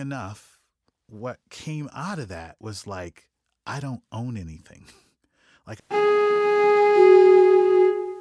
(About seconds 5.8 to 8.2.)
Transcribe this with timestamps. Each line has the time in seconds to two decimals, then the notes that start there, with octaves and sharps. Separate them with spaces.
5.92 G#4
6.96 F#4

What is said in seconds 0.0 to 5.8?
enough, what came out of that was like I don't own anything. like